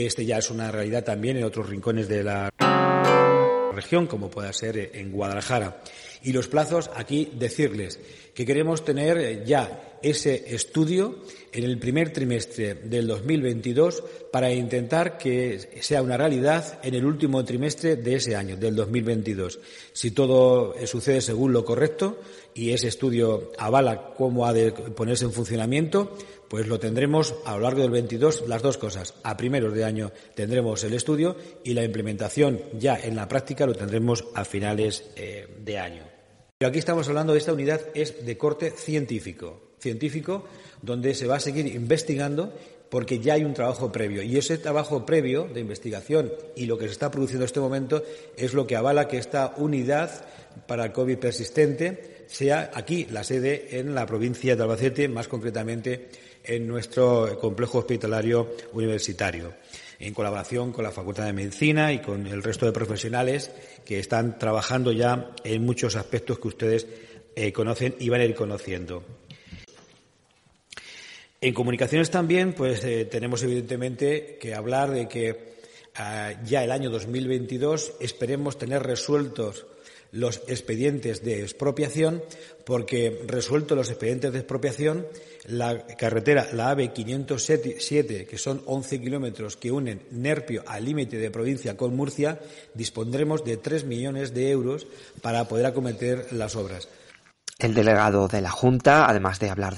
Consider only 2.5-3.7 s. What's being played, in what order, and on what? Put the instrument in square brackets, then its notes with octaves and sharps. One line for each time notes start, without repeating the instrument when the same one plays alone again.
[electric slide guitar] C#3 [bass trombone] F#3 [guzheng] G#3 C4
[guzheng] A4 C5 D5 [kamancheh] B4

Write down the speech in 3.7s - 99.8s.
región, como pueda ser en Guadalajara. Y los plazos, aquí decirles que queremos tener ya ese estudio en el primer trimestre del 2022 para intentar que sea una realidad en el último trimestre de ese año, del 2022. Si todo sucede según lo correcto y ese estudio avala cómo ha de ponerse en funcionamiento, pues lo tendremos a lo largo del 22 las dos cosas. A primeros de año tendremos el estudio y la implementación ya en la práctica lo tendremos a finales eh, de año. Pero aquí estamos hablando de esta unidad es de corte científico, científico donde se va a seguir investigando porque ya hay un trabajo previo y ese trabajo previo de investigación y lo que se está produciendo en este momento es lo que avala que esta unidad para el COVID persistente sea aquí la sede en la provincia de Albacete, más concretamente en nuestro complejo hospitalario universitario en colaboración con la Facultad de Medicina y con el resto de profesionales que están trabajando ya en muchos aspectos que ustedes eh, conocen y van a ir conociendo. En comunicaciones también, pues eh, tenemos evidentemente que hablar de que ah, ya el año 2022 esperemos tener resueltos los expedientes de expropiación, porque resueltos los expedientes de expropiación, la carretera, la AVE 507, que son 11 kilómetros que unen Nerpio al límite de provincia con Murcia, dispondremos de 3 millones de euros para poder acometer las obras. El delegado de la Junta, además de hablar